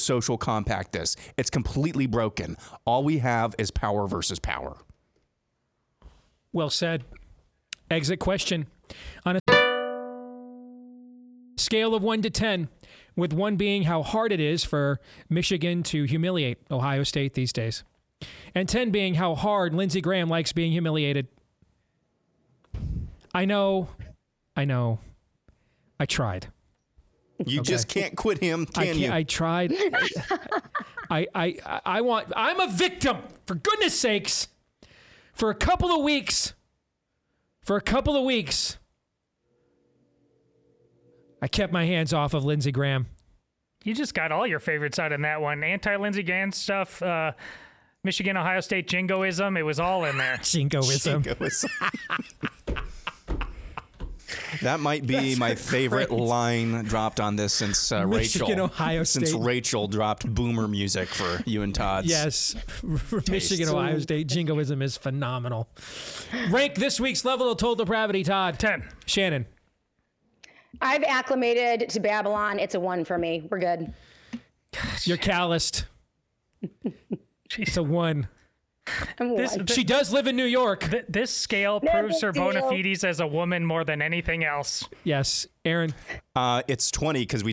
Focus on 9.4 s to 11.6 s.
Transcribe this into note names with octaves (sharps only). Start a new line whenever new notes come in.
B3 D5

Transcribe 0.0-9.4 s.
social compact this. It's completely broken. All we have is power versus power. Well said. Exit question. On a